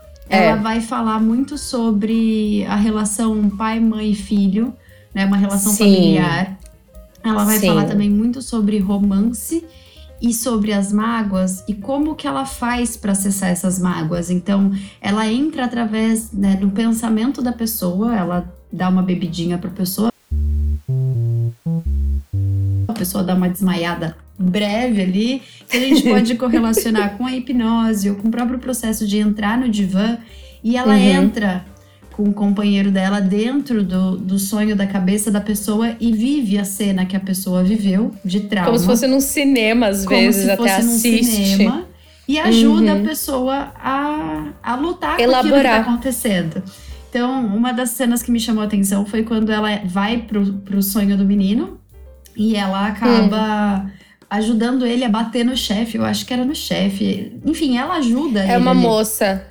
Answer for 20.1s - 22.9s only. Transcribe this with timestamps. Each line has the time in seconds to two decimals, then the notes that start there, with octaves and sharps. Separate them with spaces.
20.31 D2
20.88 C3
21.14 A#2
21.66 E3
21.85 C#2
22.33 G2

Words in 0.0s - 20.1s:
É. Ela vai falar muito sobre a relação pai, mãe e filho, né? Uma relação Sim. familiar. Ela vai Sim. falar também muito sobre romance e sobre as mágoas e como que ela faz para acessar essas mágoas. Então, ela entra através né, do pensamento da pessoa, ela dá uma bebidinha para a pessoa,